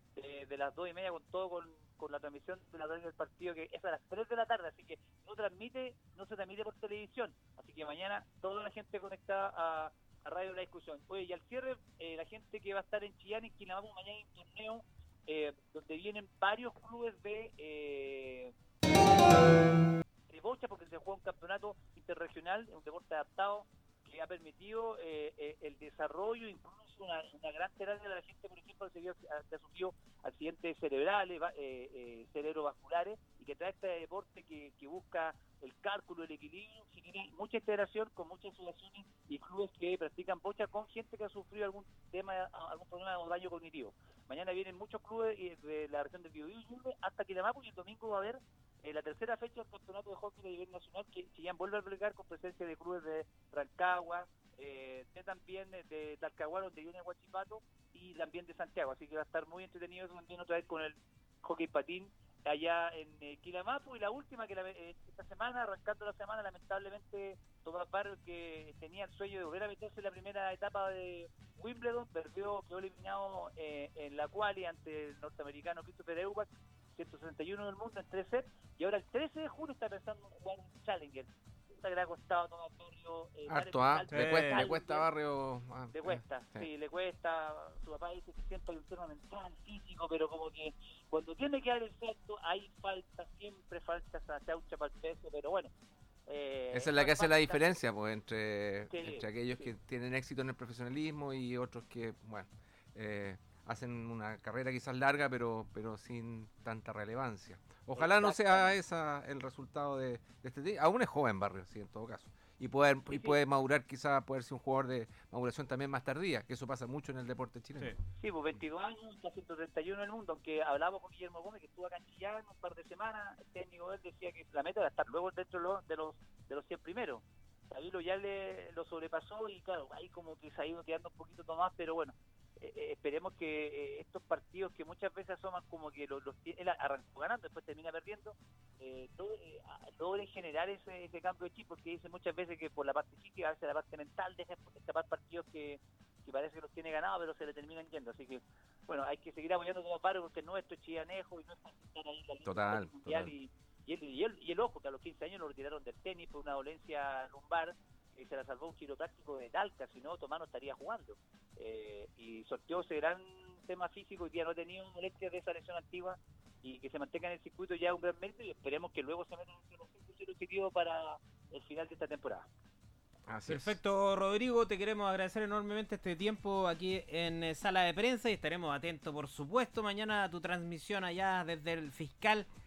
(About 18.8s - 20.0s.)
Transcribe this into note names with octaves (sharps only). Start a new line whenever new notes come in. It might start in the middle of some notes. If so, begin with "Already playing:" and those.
D#4
G4
G3
F4
E3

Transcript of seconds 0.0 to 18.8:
eh, de las 2 y media con todo, con, con la transmisión de la previa del partido, que es a las 3 de la tarde, así que no transmite, no se transmite por televisión, así que mañana toda la gente conectada a, a Radio La Discusión. Oye, y al cierre, la gente que va a estar en Chillán, en Quilamapu, mañana un torneo donde vienen varios clubes de,